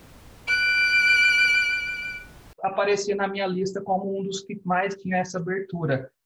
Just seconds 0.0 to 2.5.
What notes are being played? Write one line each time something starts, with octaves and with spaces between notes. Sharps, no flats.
F#6 D7